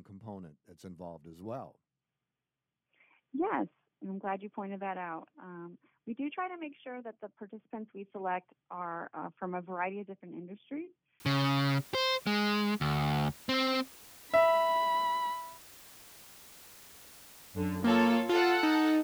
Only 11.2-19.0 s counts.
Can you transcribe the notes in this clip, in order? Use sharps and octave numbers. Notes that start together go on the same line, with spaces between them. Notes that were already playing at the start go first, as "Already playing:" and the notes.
C#3
C5
G#3
D2
C4
E5 B5
F#2 D3
A#3 F4 A4 C#5
F4 A4 F#5
D#4